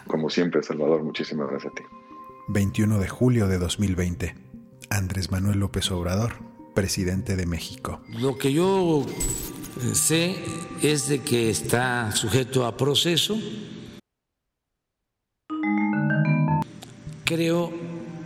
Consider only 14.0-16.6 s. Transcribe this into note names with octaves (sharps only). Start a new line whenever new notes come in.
D#4
G#3
A3
D3
D#3
B3
F2